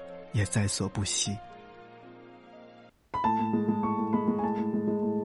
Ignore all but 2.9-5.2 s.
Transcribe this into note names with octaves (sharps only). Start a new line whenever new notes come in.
B5
A2 A5
A2
G#3
G#3
A2 C#6
A2
G#3 B5
G#3
G#5
A2 A5
A2
G#3
G#3
A2